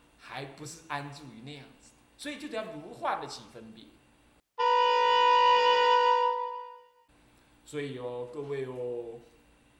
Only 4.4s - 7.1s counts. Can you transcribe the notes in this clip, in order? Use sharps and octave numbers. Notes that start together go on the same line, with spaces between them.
B4 A#5 B5